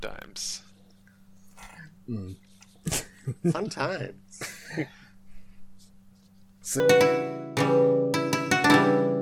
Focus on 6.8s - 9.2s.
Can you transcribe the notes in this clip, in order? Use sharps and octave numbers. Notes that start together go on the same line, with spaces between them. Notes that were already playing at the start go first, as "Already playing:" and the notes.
Already playing: C#3 E3 G3 B4
F#4
E4
C#3 E3 G3
E4
E4
F#4
D4
C#3 E3 G3 E4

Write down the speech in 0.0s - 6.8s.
times. Fun times. So